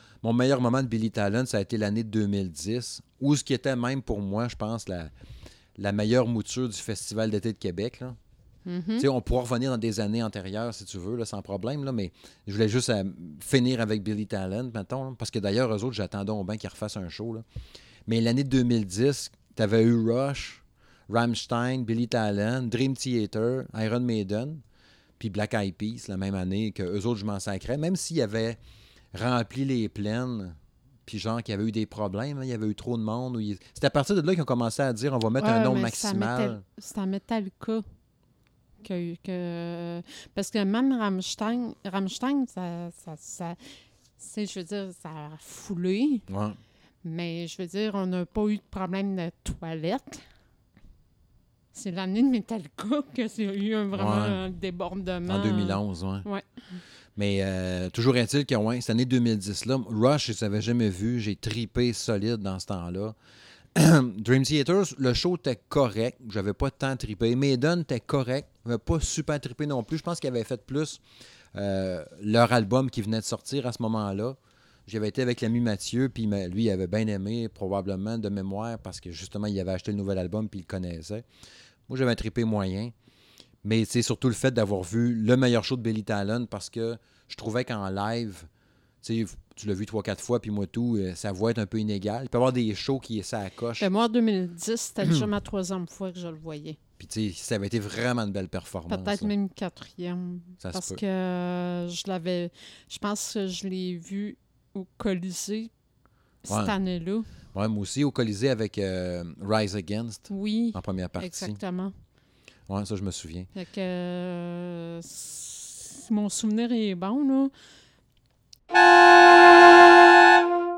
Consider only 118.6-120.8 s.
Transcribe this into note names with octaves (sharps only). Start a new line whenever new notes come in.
F4 F#5 G#5 A5